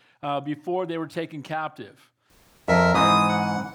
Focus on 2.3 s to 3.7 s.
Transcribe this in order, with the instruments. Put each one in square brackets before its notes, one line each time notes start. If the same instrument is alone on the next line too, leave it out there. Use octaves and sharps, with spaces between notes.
[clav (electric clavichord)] F2 [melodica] A#4 E5
[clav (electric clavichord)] G#2 E3 C4 [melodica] D#6
[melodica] F#5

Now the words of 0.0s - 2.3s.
uh, before they were taken captive.